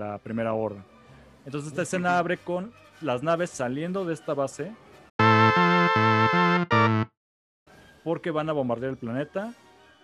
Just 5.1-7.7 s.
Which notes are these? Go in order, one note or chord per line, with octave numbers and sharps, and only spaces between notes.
A2 A4 C5
F3
A2
F3
A2 A#4 D5